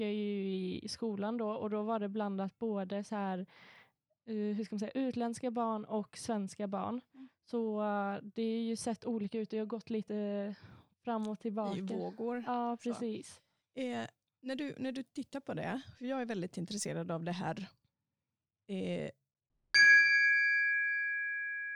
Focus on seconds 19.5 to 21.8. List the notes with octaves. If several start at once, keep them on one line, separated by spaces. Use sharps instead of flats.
G#6 C#7 D7